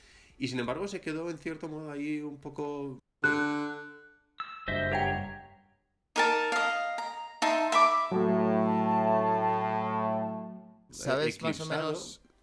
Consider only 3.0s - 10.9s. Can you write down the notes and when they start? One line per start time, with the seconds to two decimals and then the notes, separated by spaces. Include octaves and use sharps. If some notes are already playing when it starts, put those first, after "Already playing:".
3.24 D3 F#6
4.40 E6
4.68 F#1 G2 C5 D#5 E5
4.92 G4 B4 C#5 F#5 G5 A#5
6.16 D#4 A#4 A5
6.52 D#5 F5
6.98 A#5
7.42 D#4 E5 A5 C6
7.72 E5 B5 D6
8.12 A2 F#3 A3 A5